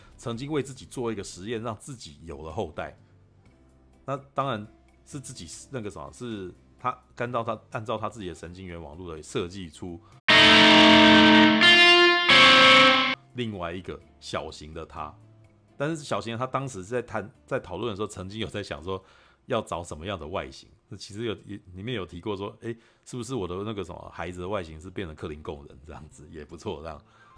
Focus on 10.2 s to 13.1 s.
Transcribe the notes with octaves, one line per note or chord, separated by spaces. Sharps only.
A3 D#4
F4
C4 C#5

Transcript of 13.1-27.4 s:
另外一个小型的他。但是小型的他当时在谈在讨论的时候，曾经有在想说。要找什么样的外形？那其实有里面有提过说，诶，是不是我的那个什么孩子的外形是变成克林贡人这样子也不错，这样。